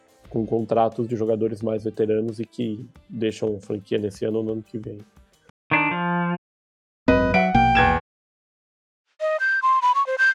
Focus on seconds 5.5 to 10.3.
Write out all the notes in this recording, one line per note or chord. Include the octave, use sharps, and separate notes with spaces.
D#3 D4
F3
G#1 F#2 C4 B4 D#5
F#3 E5 F#5 D7
A#1 B2 A#3 G5
E2 G#6 E7
D#5
G6
C6
B5
C#6
C5
G6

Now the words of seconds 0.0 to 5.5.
com contratos de jogadores mais veteranos e que deixam franquia nesse ano ou no ano que vem.